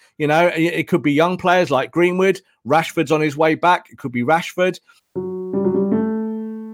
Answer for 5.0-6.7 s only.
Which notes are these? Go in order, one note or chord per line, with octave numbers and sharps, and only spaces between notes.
F#3
G3
F#3
G3
A3